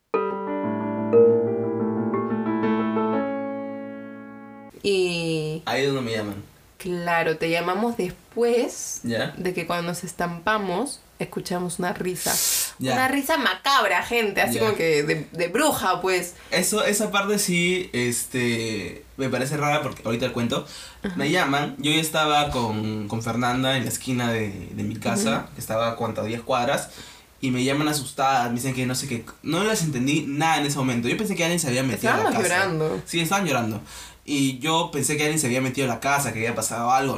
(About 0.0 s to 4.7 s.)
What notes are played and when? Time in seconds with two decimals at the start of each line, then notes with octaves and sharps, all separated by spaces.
0.14 G3 A4
0.31 G3
0.47 D4
0.63 A2
0.81 D4
0.97 A2
1.13 A#2 A#4
1.30 A3
1.47 G4
1.63 E4
1.80 A3
1.97 A#2
2.13 A3 G4
2.30 A3
2.46 E4
2.63 A3
2.80 A4
2.96 A4
3.13 C#4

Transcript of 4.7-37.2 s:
Y Ahí es donde me llaman. Claro, te llamamos después de que cuando nos estampamos escuchamos una risa. Una risa macabra, gente, así como que de, de bruja, pues. Eso, esa parte sí, este, me parece rara porque ahorita el cuento. Me llaman, yo ya estaba con, con Fernanda en la esquina de, de mi casa, que estaba a cuánto, 10 cuadras, y me llaman asustadas, me dicen que no sé qué, no les entendí nada en ese momento. Yo pensé que alguien se había metido a casa. llorando. Sí, estaban llorando. Y yo pensé que alguien se había metido a la casa, que había pasado algo,